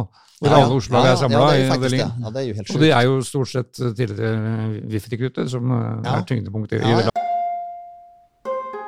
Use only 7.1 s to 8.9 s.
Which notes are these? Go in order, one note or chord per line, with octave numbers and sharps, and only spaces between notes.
F5
C5
G#4